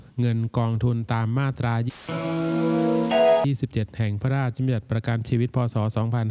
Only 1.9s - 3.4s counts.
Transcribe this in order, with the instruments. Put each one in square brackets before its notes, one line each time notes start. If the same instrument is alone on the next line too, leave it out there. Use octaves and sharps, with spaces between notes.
[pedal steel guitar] E3 C#4
[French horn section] A#3 B4
[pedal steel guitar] G#4 G#5 A#5 [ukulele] E5 F#5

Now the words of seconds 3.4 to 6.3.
27 แห่งพระราชบัญญัติประกันชีวิตพศ